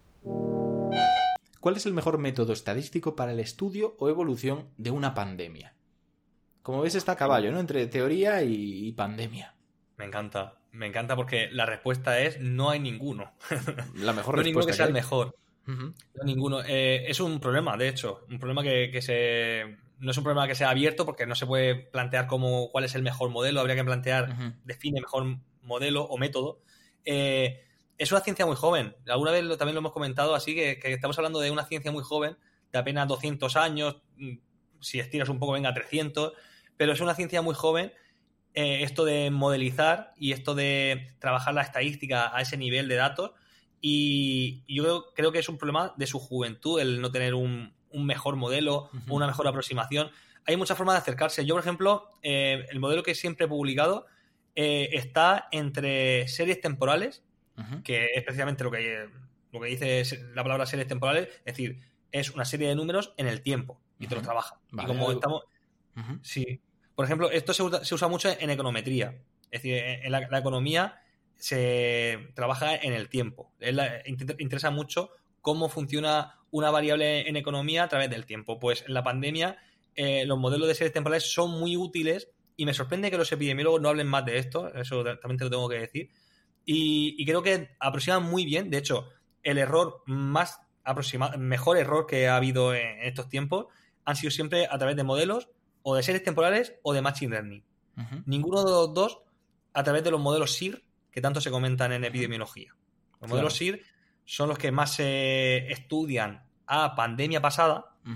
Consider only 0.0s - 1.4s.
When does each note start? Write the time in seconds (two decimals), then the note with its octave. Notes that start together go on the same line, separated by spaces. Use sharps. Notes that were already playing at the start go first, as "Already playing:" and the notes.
0.25 A#2 D#3 G3
0.93 F#5 G5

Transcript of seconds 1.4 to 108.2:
¿Cuál es el mejor método estadístico para el estudio o evolución de una pandemia? Como ves, está a caballo, ¿no? Entre teoría y, pandemia. Me encanta, me encanta porque la respuesta es no hay ninguno. La mejor no respuesta. ninguno que sea el mejor. No ninguno. Eh, es un problema, de hecho. Un problema que, se. No es un problema que sea abierto porque no se puede plantear como cuál es el mejor modelo. Habría que plantear, define mejor modelo o método. Eh, es una ciencia muy joven. Alguna vez también lo hemos comentado, así que, estamos hablando de una ciencia muy joven, de apenas 200 años, mm, si estiras un poco, venga, 300, pero es una ciencia muy joven. Eh, esto de modelizar y esto de trabajar la estadística a ese nivel de datos. Y yo creo, que es un problema de su juventud el no tener un, mejor modelo o una mejor aproximación. Hay muchas formas de acercarse. Yo, por ejemplo, eh, el modelo que siempre he publicado eh, está entre series temporales que es precisamente lo que, lo que dice la palabra series temporales, es decir, es una serie de números en el tiempo y te lo trabaja. y como estamos... Sí. Por ejemplo, esto se usa, mucho en econometría. Es decir, en la, economía se trabaja en el tiempo. interesa mucho cómo funciona una variable en economía a través del tiempo. Pues en la pandemia eh, los modelos de series temporales son muy útiles y me sorprende que los epidemiólogos no hablen más de esto, eso también te lo tengo que decir, y, creo que aproximan muy bien. De hecho, el error más aproximado, mejor error que ha habido en, estos tiempos han sido siempre a través de modelos o de series temporales o de machine learning. Ninguno de los dos a través de los modelos SIR que tanto se comentan en epidemiología. Los modelos SIR son los que más se estudian a pandemia pasada